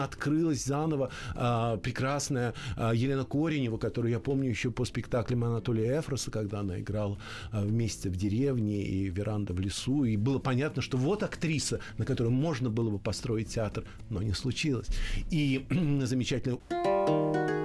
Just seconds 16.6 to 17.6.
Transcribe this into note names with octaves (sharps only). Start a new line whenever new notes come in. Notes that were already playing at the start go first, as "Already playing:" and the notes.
F4
G3
D#3
F#4
G#4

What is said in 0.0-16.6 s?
открылась заново а, прекрасная а, Елена Коренева, которую я помню еще по спектаклям Анатолия Эфроса, когда она играла а, вместе в деревне и веранда в лесу. И было понятно, что вот актриса, на которую можно было бы построить театр, но не случилось. И замечательный